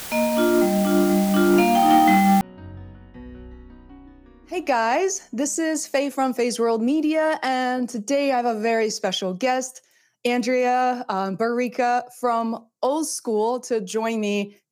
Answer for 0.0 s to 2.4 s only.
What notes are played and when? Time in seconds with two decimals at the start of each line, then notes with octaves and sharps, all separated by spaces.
0.12 A#3 D#5
0.37 D4 F4
0.61 G3
0.85 D4 F4
1.10 G3
1.34 D4 F4
1.58 A#3 F5
1.75 G5
1.83 D#4
1.91 G5
2.07 G3 G5